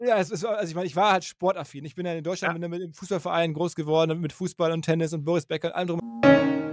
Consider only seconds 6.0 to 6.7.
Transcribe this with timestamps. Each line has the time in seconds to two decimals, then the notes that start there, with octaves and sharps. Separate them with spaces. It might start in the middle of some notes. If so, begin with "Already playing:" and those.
Already playing: A#2
6.23 D#3 C#4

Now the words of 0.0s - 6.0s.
Ja, es, war, also ich meine, ich war halt sportaffin. Ich bin ja in Deutschland ja. mit, dem Fußballverein groß geworden, mit Fußball und Tennis und Boris Becker und allem drum